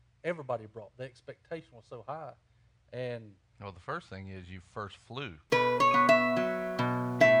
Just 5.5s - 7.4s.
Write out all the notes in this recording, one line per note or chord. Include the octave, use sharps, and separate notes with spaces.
B2 B4
C#5
B3
E5
F#3
B2
A2 E5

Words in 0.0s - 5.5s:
everybody brought. The expectation was so high, and well, the first thing is you first flew.